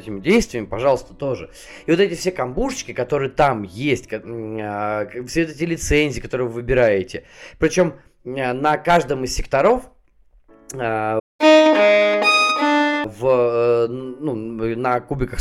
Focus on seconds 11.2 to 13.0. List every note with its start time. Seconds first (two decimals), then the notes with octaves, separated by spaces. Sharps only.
11.41 D#4
11.75 G#3
12.24 D#6
12.58 D4